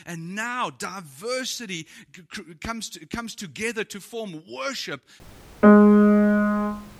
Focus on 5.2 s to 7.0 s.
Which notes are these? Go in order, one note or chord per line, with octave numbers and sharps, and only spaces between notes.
G#3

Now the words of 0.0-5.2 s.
And now diversity comes, to, comes together to form worship